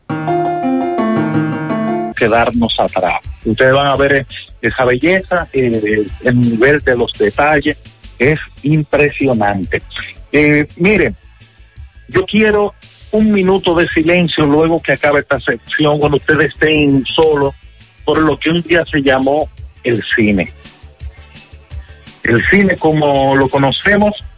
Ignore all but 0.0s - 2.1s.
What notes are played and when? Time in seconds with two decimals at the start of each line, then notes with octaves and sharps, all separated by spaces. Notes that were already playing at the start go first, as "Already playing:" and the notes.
0.10 D#3
0.27 F4
0.45 F4
0.63 C4
0.81 F4
0.98 A3
1.16 D#3
1.34 D#3
1.52 D#3
1.70 A3
1.87 F4